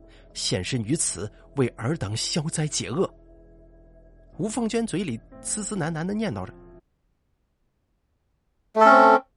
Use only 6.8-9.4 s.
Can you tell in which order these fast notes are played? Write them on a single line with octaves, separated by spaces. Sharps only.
A3 A4 C#4 C4